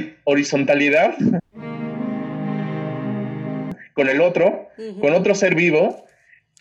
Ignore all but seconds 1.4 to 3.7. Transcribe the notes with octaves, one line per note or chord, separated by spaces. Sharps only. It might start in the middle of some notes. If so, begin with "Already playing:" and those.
C3 D#3 G#3 A#3
C4
C4
C4